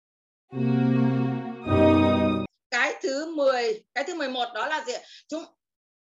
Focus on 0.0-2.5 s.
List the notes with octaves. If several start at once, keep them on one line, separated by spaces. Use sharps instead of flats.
C3 A#3 F#4
F#2 B2 G3 D#4 D#6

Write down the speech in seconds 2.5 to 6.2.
cái thứ 10 cái thứ 11 đó là gì chúng